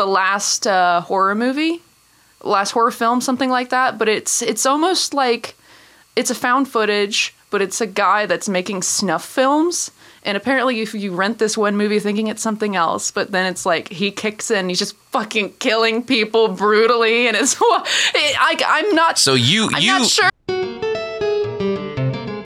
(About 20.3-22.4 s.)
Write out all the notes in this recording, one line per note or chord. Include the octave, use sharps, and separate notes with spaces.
F#4
A#3
A4
E5
G#4
A#2
G3
D3
C3
A#3
G#3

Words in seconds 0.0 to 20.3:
the last uh, horror movie, last horror film, something like that. But it's it's almost like it's a found footage, but it's a guy that's making snuff films. And apparently, if you rent this one movie thinking it's something else, but then it's like he kicks in, he's just fucking killing people brutally, and it's I, I'm not. so you I'm you sure.